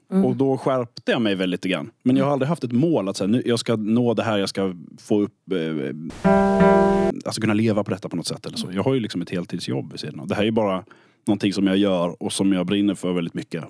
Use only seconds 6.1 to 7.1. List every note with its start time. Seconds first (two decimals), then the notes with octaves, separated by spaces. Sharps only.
6.24 G3 E5
6.48 A#4
6.60 G3
6.73 F4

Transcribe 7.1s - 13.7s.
alltså kunna leva på detta på något sätt. Eller så. Jag har ju liksom ett heltidsjobb vid sidan av. Det här är bara någonting som jag gör och som jag brinner för väldigt mycket.